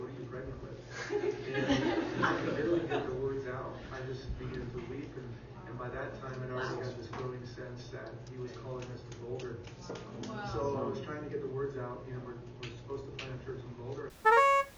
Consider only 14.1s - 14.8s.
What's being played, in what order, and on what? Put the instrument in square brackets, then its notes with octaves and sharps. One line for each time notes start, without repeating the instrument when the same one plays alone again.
[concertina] A4
A#4
C#5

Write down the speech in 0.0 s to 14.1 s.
What are you pregnant with? And I could barely get the words out. I just began to weep, and, and by that time, I'd already had this growing sense that He was calling us to Boulder. So I was trying to get the words out. You know, we're, we're supposed to plant a church in Boulder.